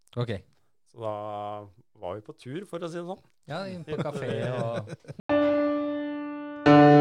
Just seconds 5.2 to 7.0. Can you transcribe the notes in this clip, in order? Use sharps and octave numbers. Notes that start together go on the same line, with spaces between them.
D4
D3